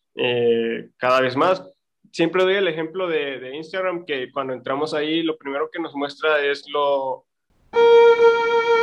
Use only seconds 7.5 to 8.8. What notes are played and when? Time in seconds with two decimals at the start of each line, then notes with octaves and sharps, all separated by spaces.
7.75 A#4
8.21 A#4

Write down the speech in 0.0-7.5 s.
eh, cada vez más. Siempre doy el ejemplo de, de, Instagram, que cuando entramos ahí, lo primero que nos muestra es lo,